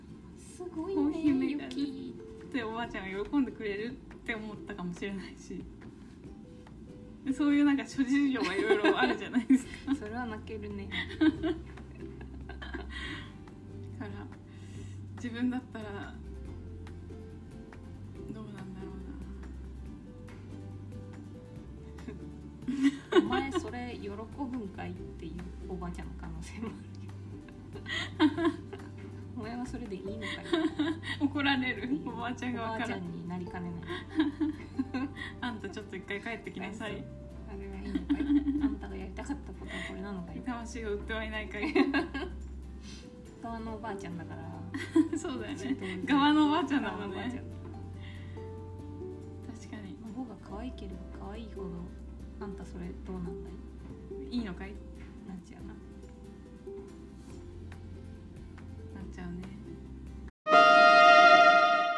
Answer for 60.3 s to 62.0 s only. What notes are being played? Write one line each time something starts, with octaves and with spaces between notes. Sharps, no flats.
D#5 F5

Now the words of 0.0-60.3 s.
すごいコーヒーメねーカーっておばあちゃんが喜んでくれるって思ったかもしれないし。そういうなんか諸事情がいろいろあるじゃないですか。それは泣けるね。だから自分だったら前それ喜ぶんかいっていうおばあちゃんの可能性もあるよ。お前はそれでいいのかい。怒られる。おばあちゃんがちゃんになりかねない。あんたちょっと一回帰ってきなさい。あれはいい。のかいあんたがやりたかったことはこれなのかい。魂を売ってはいないかい。側のおばあちゃんだから。そうだよね。側のおばあちゃんだもんね。確かに。孫が可愛ければ可愛いほどあんたそれどうなんだい？いいのかい？なっちゃうな。なっちゃうね。